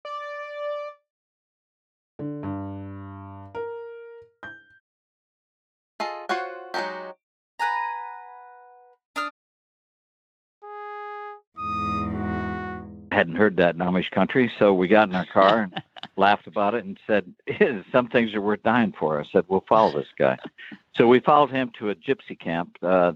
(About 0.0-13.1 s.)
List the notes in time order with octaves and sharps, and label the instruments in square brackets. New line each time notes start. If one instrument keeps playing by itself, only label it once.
[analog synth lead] D5
[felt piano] D3
G2
A#4
G6
[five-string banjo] F4 G#4 A4 D#5
F4 F#4 C5 C#5 F#5
F#3 G#3 D#4 F#4 G4
[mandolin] B4 F#5 G#5 A#5
D4 D#6 F6
[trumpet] G#4
[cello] E2 G#2 [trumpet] D#6
[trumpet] F#4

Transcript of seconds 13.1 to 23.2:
hadn't heard that in Amish country, so we got in our car and laughed about it and said, "Some things are worth dying for." I said, "We'll follow this guy." so we followed him to a gypsy camp uh,